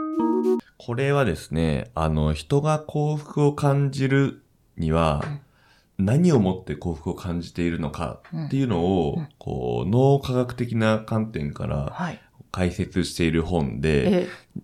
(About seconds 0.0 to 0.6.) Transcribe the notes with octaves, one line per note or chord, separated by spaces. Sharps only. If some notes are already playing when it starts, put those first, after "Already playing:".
Already playing: D#4
E4
A#3
F#4
F#4